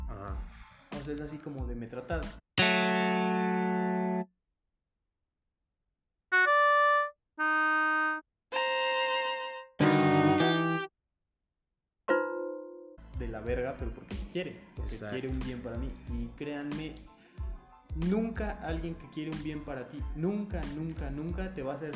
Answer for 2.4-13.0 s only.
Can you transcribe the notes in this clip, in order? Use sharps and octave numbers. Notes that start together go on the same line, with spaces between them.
F#3 A3
F#4
D5
D#4
C5 A#5
G2 D3 D#3 D#4 F#4
E3 G4
D#4 F4 B4 C5 A#5 C6